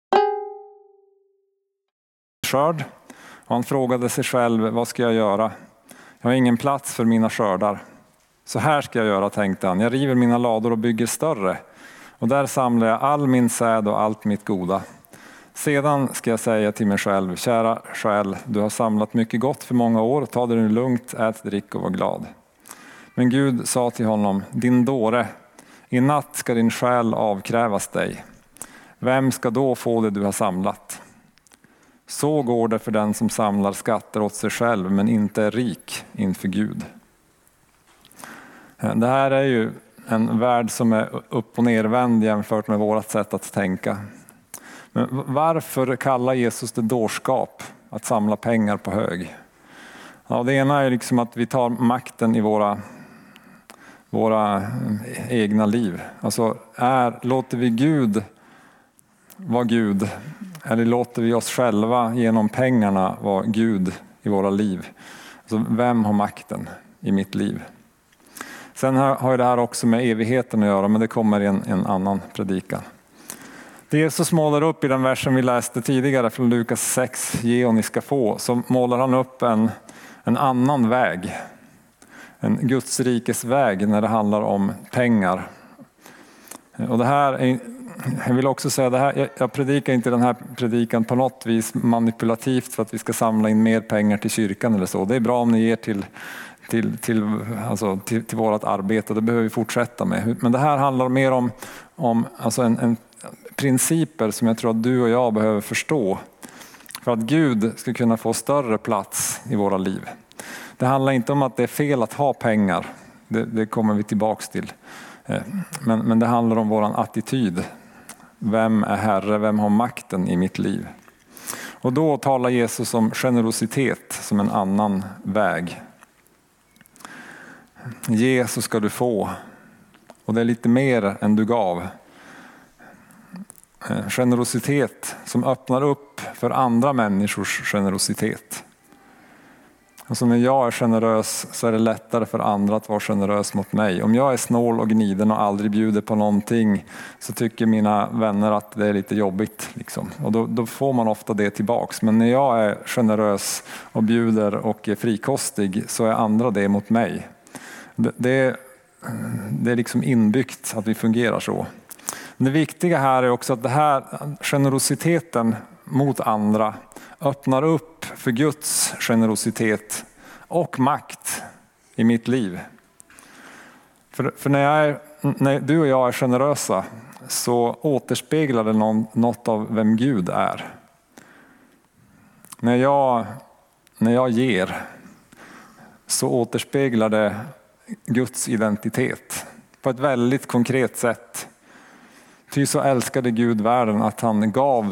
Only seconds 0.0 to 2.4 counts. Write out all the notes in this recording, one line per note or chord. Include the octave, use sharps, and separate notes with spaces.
G4 G#4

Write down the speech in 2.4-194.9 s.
skörd och han frågade sig själv, vad ska jag göra? Jag har ingen plats för mina skördar. Så här ska jag göra, tänkte han. Jag river mina lador och bygger större. Och där samlar jag all min säd och allt mitt goda. Sedan ska jag säga till mig själv, kära själ, du har samlat mycket gott för många år, ta det nu lugnt, ät, drick och var glad. Men Gud sa till honom, din dåre, i natt ska din själ avkrävas dig. Vem ska då få det du har samlat? Så går det för den som samlar skatter åt sig själv men inte är rik inför Gud. Eh, det här är ju en värld som är upp och nervänd jämfört med vårt sätt att tänka. Men varför kallar Jesus det dårskap att samla pengar på hög? Ja, det ena är liksom att vi tar makten i våra, våra eh, egna liv. Alltså är, låter vi Gud vara Gud eller låter vi oss själva genom pengarna vara Gud i våra liv? Alltså, vem har makten i mitt liv? Sen har det här också med evigheten att göra, men det kommer i en, en annan predikan. Det Jesus målar upp i den versen vi läste tidigare från Lukas 6, ge och ni ska få, så målar han upp en, en annan väg. En Guds rikes väg när det handlar om pengar. Och det här är, jag vill också säga, det här, jag predikar inte den här predikan på något vis manipulativt för att vi ska samla in mer pengar till kyrkan eller så. Det är bra om ni ger till till, till, alltså till, till vårt arbete. Det behöver vi fortsätta med. Men det här handlar mer om, om alltså en, en principer som jag tror att du och jag behöver förstå för att Gud ska kunna få större plats i våra liv. Det handlar inte om att det är fel att ha pengar, det, det kommer vi tillbaks till. Eh, men, men det handlar om våran attityd. Vem är Herre, vem har makten i mitt liv? Och då talar Jesus om generositet som en annan väg Ge så ska du få. Och det är lite mer än du gav. Eh, generositet som öppnar upp för andra människors generositet. Alltså när jag är generös så är det lättare för andra att vara generös mot mig. Om jag är snål och gniden och aldrig bjuder på någonting så tycker mina vänner att det är lite jobbigt. Liksom. Och då, då, får man ofta det tillbaks. Men när jag är generös och bjuder och är frikostig så är andra det mot mig. Det, det, det är liksom inbyggt att vi fungerar så. Det viktiga här är också att det här generositeten mot andra öppnar upp för Guds generositet och makt i mitt liv. För, för när, är, när, du och jag är generösa så återspeglar det någon, något av vem Gud är. När jag, när jag ger så återspeglar det Guds identitet på ett väldigt konkret sätt. Ty så älskade Gud världen att han gav